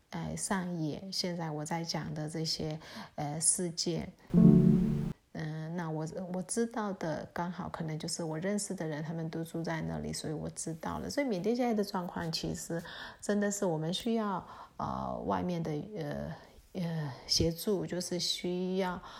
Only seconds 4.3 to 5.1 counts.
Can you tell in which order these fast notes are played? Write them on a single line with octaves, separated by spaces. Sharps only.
F3 A3 D3 F#3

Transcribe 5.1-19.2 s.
嗯，那我我知道的刚好可能就是我认识的人，他们都住在那里，所以我知道了。所以缅甸现在的状况其实真的是我们需要呃外面的呃呃协助，就是需要